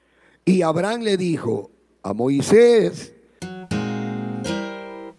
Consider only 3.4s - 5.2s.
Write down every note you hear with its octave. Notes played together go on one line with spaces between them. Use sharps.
F#3
A#2 G#3 A#3 C4 D#4 F#4
G3 E4 A#4 C5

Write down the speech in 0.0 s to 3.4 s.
Y Abraham le dijo a Moisés,